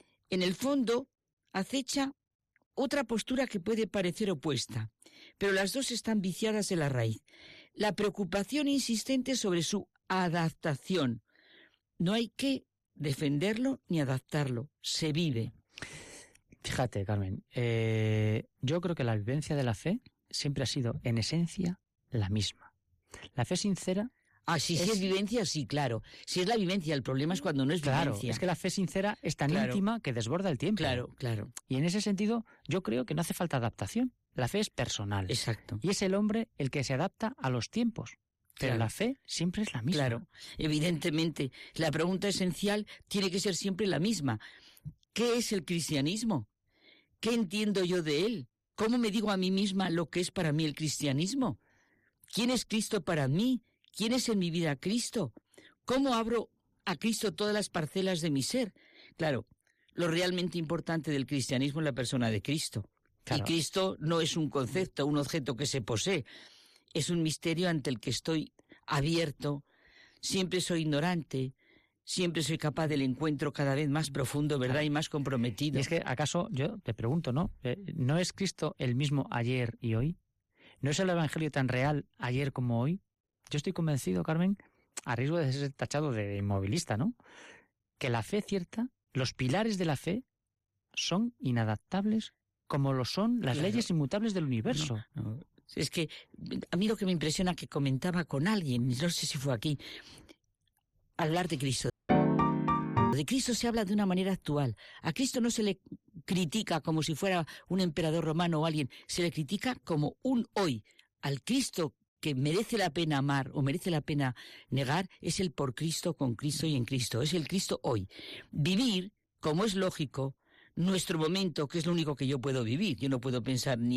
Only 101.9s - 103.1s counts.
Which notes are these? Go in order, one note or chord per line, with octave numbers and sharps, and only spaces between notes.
D#3 F#3 A3 C4 D5 F#5
A#5 D6
A#5 D6
A#2 G3 A#5 D6